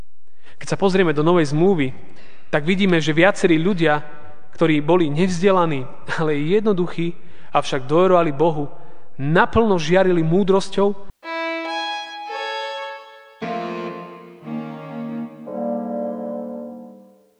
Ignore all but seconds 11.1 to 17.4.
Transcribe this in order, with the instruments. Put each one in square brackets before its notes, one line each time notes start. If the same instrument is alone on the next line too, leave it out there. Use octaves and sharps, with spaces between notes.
[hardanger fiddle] E4
G#5
A4 C#5
[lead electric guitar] F2 F3 [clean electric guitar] A3 A#3 F4
[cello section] D#3 A#3 C#4
[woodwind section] G#2 D3 G3 A#3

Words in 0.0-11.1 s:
Keď sa pozrieme do Novej zmluvy, tak vidíme, že viacerí ľudia ktorí boli nevzdelaní, ale jednoduchí, avšak dojrovali Bohu, naplno žiarili múdrosťou,